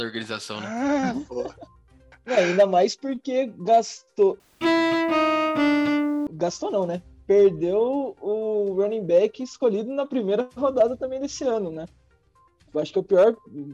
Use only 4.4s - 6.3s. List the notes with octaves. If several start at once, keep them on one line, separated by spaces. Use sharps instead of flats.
E4
D#4
D4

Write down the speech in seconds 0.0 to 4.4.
da organização, né? Ah, pô. É, ainda mais porque gastou.